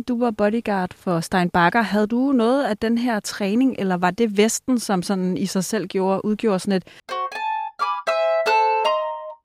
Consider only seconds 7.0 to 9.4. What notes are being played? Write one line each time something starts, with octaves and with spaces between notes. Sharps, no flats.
F#4 C5
G#5 A5
G#5 B5 D6 F6
C5 E5 G#5 E6
A4 C5 A5 F#6
D#5 A#5 C6